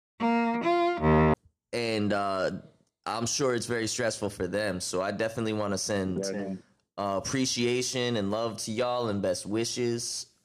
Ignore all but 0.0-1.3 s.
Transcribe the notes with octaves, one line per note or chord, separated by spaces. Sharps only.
A#3
F4
D#2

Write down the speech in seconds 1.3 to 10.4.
and uh, I'm sure it's very stressful for them. So I definitely want to send Right. Uh, appreciation and love to y'all and best wishes.